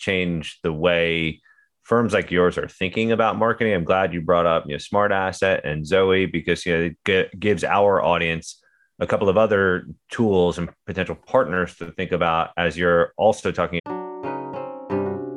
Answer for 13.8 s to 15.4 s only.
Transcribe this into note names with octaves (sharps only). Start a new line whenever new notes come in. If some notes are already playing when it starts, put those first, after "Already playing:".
F#3 D4
C#3 C#4 D#4 B4
C4 C#4
G2 C3 G3 C#4
F#4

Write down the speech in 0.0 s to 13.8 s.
changed the way firms like yours are thinking about marketing. I'm glad you brought up you know Smart Asset and Zoe because you know it gives our audience a couple of other tools and potential partners to think about as you're also talking